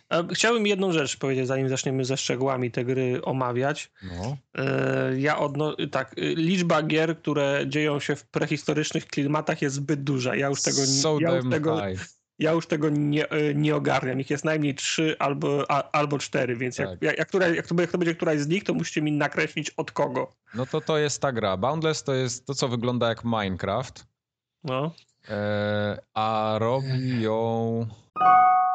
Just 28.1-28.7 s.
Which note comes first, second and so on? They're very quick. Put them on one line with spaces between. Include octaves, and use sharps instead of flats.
D#6 F#5 C#6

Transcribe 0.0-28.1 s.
Chciałbym jedną rzecz powiedzieć, zanim zaczniemy ze szczegółami te gry omawiać. No. E, Ja odno... tak, e, liczba gier, które dzieją się w prehistorycznych klimatach jest zbyt duża. Ja już tego, so ja już tego, high. Ja już tego nie, e, nie ogarniam. Ich jest najmniej trzy albo, a, albo cztery, więc Tak. jak, jak, jak, która, jak, to, będzie- jak to będzie któraś z nich, to musicie mi nakreślić od kogo. No to to jest ta gra. Boundless to jest to, co wygląda jak Minecraft, No. e, a robi ją